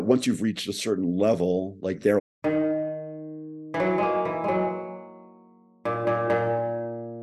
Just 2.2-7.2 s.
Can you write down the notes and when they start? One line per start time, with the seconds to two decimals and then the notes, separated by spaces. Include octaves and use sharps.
2.44 D#3
3.74 E3
3.80 F#3
3.98 G#3 A#3
4.25 E3
4.44 F#3 G#3
5.85 A#2
6.07 A#2
6.30 A#2